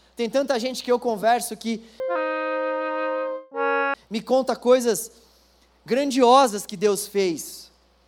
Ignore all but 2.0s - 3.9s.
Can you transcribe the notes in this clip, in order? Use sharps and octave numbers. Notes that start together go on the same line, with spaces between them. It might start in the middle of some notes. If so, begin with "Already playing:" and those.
Already playing: C5
F4
D#4
C#4 A#4